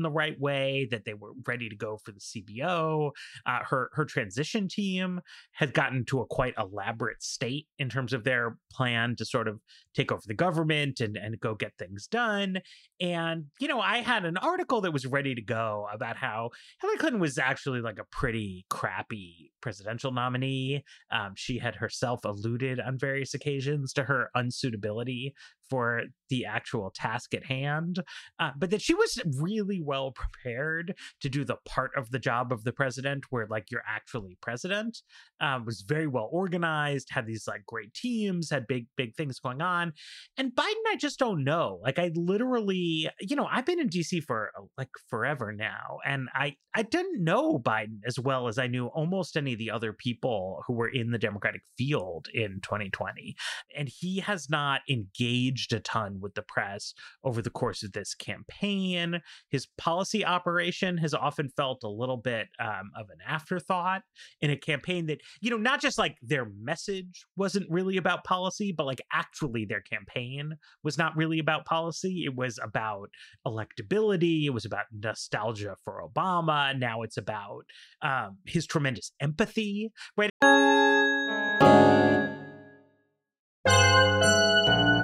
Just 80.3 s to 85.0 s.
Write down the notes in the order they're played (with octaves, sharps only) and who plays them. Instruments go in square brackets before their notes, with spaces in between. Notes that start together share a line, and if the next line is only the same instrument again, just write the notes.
[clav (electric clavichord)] C#4 [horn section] G#4 A5 [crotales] G#6
[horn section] G#3 A3
[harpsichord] D2 G#2 [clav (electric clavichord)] C#4 G#4 [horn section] D4
[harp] G2 G#4 [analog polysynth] C5 F#6
[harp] G#3 E5 [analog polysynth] F#6
[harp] A#1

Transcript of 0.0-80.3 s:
in the right way, that they were ready to go for the CBO. Uh, her her transition team had gotten to a quite elaborate state in terms of their plan to sort of take over the government and, and go get things done. And, you know, I had an article that was ready to go about how Hillary Clinton was actually like a pretty crappy presidential nominee. Um, she had herself alluded on various occasions to her unsuitability for the actual task at hand, uh, but that she was really well prepared to do the part of the job of the president where, like, you're actually president. Um, was very well organized, had these like great teams, had big, big things going on. And Biden, I just don't know. Like, I literally, you know, I've been in DC for like forever now, and I I didn't know Biden as well as I knew almost any of the other people who were in the Democratic field in 2020, and he has not engaged a ton with the press over the course of this campaign. His policy operation has often felt a little bit um, of an afterthought in a campaign that, you know, not just like their message wasn't really about policy, but like actually their campaign was not really about policy. It was about electability, it was about nostalgia for Obama. Now it's about um, his tremendous empathy, right?